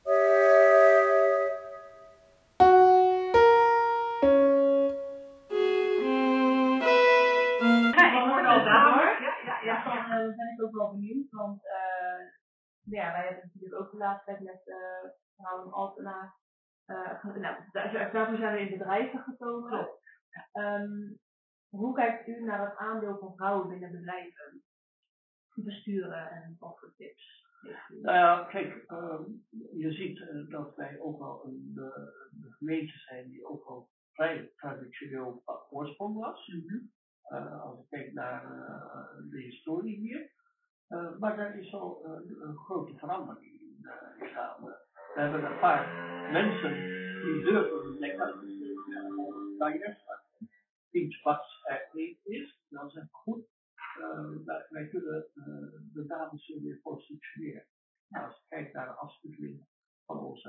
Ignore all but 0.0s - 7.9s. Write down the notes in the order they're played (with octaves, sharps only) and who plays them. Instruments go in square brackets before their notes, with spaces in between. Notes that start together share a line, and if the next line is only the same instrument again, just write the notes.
[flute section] G4 C#5 E5 D#6
[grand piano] F#4
A#4
C#4
[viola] F#4 G#4
C4
B4 E5
A#3 F5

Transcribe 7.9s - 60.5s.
ik hoorde al hoor. dames. Ja, ja, ja. Ja, dan eh, ben ik ook wel benieuwd, want eh, ja, wij hebben natuurlijk ook de laatste tijd met uh, Vrouwen Altena, uh, nou, daar- daarvoor zijn we in bedrijven gekomen. Ehm, hoe kijkt u naar het aandeel van vrouwen binnen bedrijven? Besturen en wat voor tips? Nou ja, kijk, ehm, je ziet eh, dat wij ook wel een, de, de gemeente zijn die ook wel vrij traditioneel van oorsprong was. Eh, als ik kijk naar eh, de historie hier. Eh, maar daar is al eh, een grote verandering in eh, gaande. We hebben een paar mensen die durven hun nek iets wat er niet is, dan zeggen we goed, eh, wij, kunnen eh, de dames weer positioneren. Nou, als je kijkt naar de afspiegeling van onze